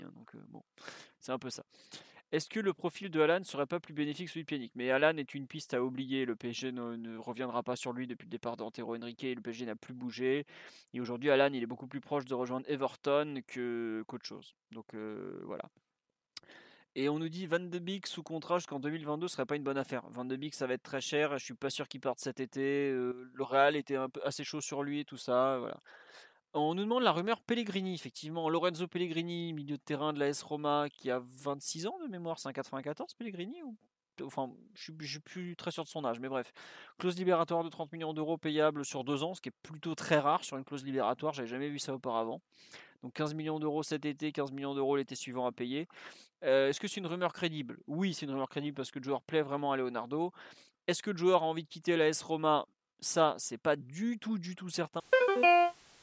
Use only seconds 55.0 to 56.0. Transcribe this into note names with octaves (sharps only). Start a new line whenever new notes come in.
C5
B4
G4
B3
F4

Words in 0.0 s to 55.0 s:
Hein, donc bon, c'est un peu ça. Est-ce que le profil de Alan serait pas plus bénéfique que celui de Pjanic? Mais Alan est une piste à oublier. Le PSG ne, reviendra pas sur lui depuis le départ d'Antero Henrique. Le PSG n'a plus bougé. Et aujourd'hui, Alan, il est beaucoup plus proche de rejoindre Everton que qu'autre chose. Donc voilà. Et on nous dit Van de Beek sous contrat jusqu'en 2022 serait pas une bonne affaire. Van de Beek ça va être très cher. Je suis pas sûr qu'il parte cet été. Euh, le Real était un peu assez chaud sur lui et tout ça. Voilà. On nous demande la rumeur Pellegrini, effectivement. Lorenzo Pellegrini, milieu de terrain de la S Roma, qui a 26 ans de mémoire, c'est un 94 Pellegrini enfin, je ne suis plus très sûr de son âge, mais bref. Clause libératoire de 30 millions d'euros payable sur deux ans, ce qui est plutôt très rare sur une clause libératoire. J'avais jamais vu ça auparavant. Donc 15 millions d'euros cet été, 15 millions d'euros l'été suivant à payer. Euh, est-ce que c'est une rumeur crédible? Oui, c'est une rumeur crédible parce que le joueur plaît vraiment à Leonardo. Est-ce que le joueur a envie de quitter la S Roma? Ça, c'est pas du tout, du tout certain.